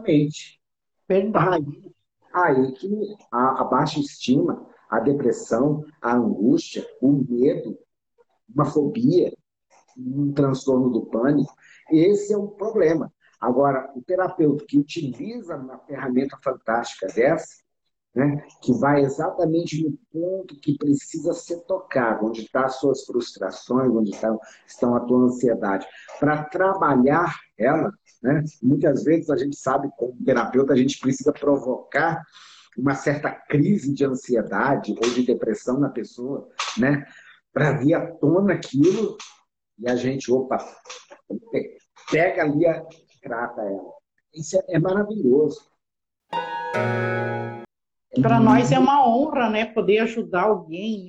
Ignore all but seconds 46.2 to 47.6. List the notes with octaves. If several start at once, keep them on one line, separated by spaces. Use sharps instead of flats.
B4 G#5 A#5
A#2 F#3 G#3